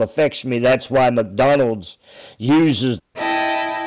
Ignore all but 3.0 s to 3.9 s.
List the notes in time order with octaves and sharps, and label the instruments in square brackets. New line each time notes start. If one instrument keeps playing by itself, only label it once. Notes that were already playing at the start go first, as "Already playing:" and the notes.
[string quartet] E4 D#5 G5 A5